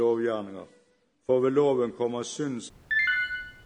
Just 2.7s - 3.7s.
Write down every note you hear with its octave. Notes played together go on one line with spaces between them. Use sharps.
A6
C7
F#6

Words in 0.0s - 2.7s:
lovgjerninger. For ved loven kommer syndens